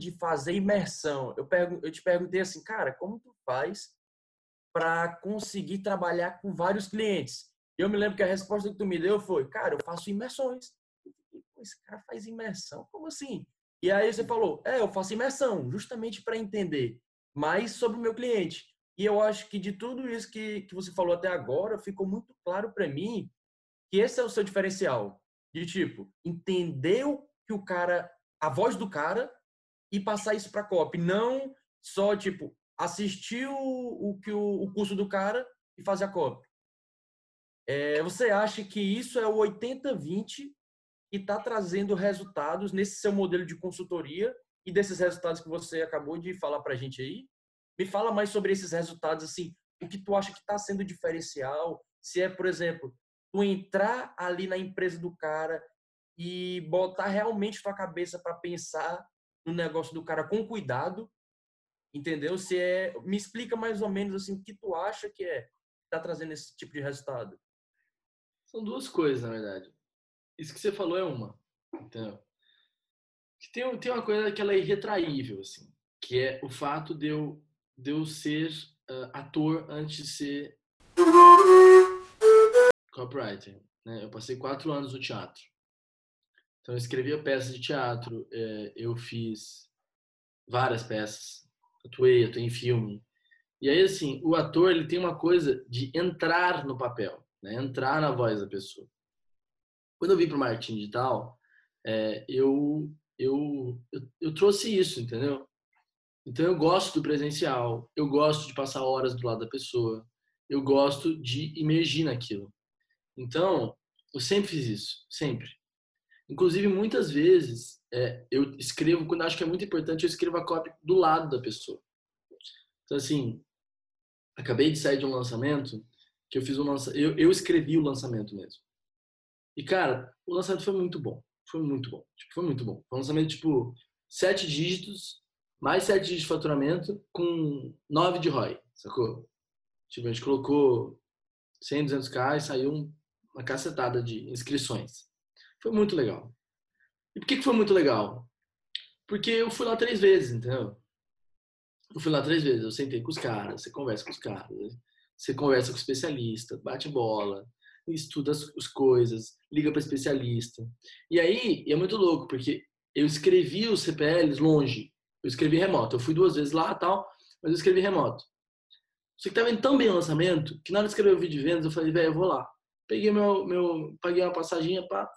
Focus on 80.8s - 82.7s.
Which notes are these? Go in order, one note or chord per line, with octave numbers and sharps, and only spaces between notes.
F4
E4
F4
G4
F#4
A4
B4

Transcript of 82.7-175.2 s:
copywriter. Né? Eu passei quatro anos no teatro. Então, eu escrevia peças de teatro, é, eu fiz várias peças, atuei, atuei em filme. E aí, assim, o ator ele tem uma coisa de entrar no papel, né? entrar na voz da pessoa. Quando eu vim para o marketing digital, é, eu, eu, eu, eu trouxe isso, entendeu? Então, eu gosto do presencial, eu gosto de passar horas do lado da pessoa, eu gosto de imergir naquilo. Então, eu sempre fiz isso, sempre. Inclusive, muitas vezes, é, eu escrevo, quando acho que é muito importante, eu escrevo a cópia do lado da pessoa. Então, assim, acabei de sair de um lançamento, que eu fiz um lançamento, eu, eu escrevi o lançamento mesmo. E, cara, o lançamento foi muito bom. Foi muito bom. Tipo, foi muito bom. Foi um lançamento, tipo, sete dígitos, mais sete dígitos de faturamento, com nove de ROI, sacou? Tipo, a gente colocou 100, 200k e saiu uma cacetada de inscrições. Foi muito legal. E por que, que foi muito legal? Porque eu fui lá três vezes, entendeu? Eu fui lá três vezes, eu sentei com os caras, você conversa com os caras, você conversa com o especialista, bate bola, estuda as, as coisas, liga para especialista. E aí, é muito louco, porque eu escrevi os CPLs longe, eu escrevi remoto. Eu fui duas vezes lá tal, mas eu escrevi remoto. Só que tava indo tão bem o lançamento que na hora de escrever o vídeo de vendas, eu falei, velho, eu vou lá. Peguei meu, meu, paguei uma passaginha, pá,